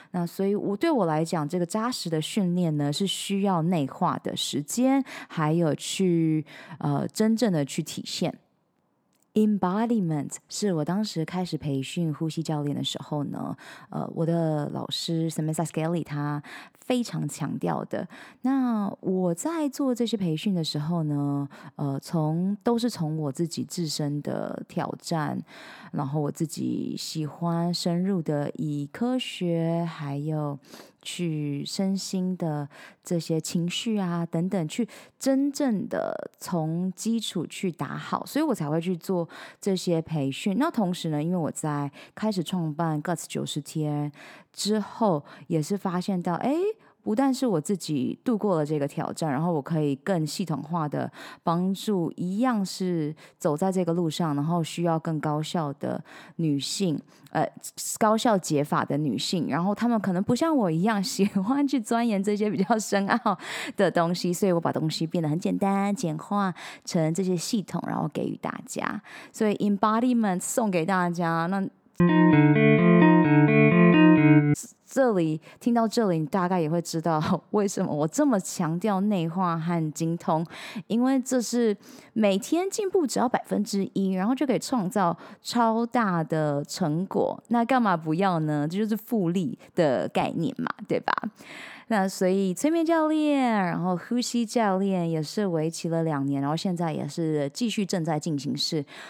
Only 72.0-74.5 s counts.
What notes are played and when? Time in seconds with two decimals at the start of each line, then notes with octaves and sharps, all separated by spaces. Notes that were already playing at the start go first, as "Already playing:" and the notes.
Already playing: F3
72.09 D#4
72.33 D3
72.56 A3
72.78 F3
73.02 D#4
73.24 D3
73.48 A3
73.71 F3
73.94 D#4
74.17 D3